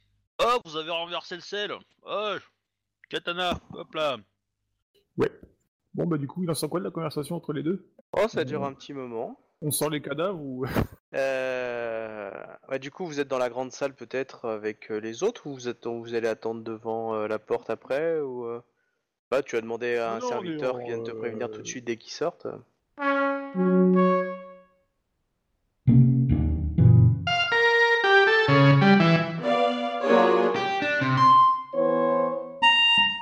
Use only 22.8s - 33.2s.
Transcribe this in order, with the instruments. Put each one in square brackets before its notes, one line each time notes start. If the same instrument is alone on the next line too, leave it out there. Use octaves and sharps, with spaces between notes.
[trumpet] C#4
[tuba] F#3 [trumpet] C#4
[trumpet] C#5
[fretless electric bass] C3 A#3 C#4
D1 D#2 C4 D4
F#2 A#2 C#3 E3
[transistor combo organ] F5
A#4
G4
A4
C#3
G3
E3
[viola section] B3 D5 F5
F#3 A#3 D4 F4 G#4 C#5
[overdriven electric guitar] G4
D4
C3
C6
[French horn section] E3 B3 E4 C5 C#5
[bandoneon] A#5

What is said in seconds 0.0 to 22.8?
Oh, vous avez renversé le sel. Oh, katana, hop là. Bon, bah, du coup, il en sort quoi de la conversation entre les deux? Oh, ça dure un petit moment. On sort les cadavres ou... Euh... ouais, du coup, vous êtes dans la grande salle peut-être avec euh, les autres ou vous, êtes, vous allez attendre devant euh, la porte après ou bah, tu as demandé à un Non, serviteur qui vienne te prévenir tout de suite dès qu'ils sortent.